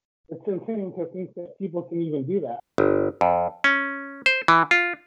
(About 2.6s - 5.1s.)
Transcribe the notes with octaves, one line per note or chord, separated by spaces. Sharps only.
G1
F2
C#4
C5
E3
F4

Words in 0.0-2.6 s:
It's insane to think that people can even do that.